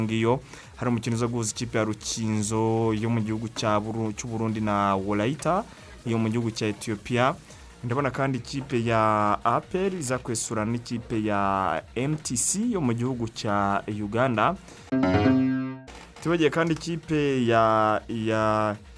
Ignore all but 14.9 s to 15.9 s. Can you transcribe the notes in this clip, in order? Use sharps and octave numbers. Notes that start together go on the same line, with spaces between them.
C3
F#2
G#2
C3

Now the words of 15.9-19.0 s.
Tubagiye kandi ikipe ya ya